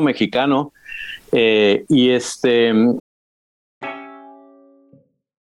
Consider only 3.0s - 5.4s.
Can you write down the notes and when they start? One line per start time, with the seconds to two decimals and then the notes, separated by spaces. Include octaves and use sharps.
3.83 C#4 G4 E5 G#5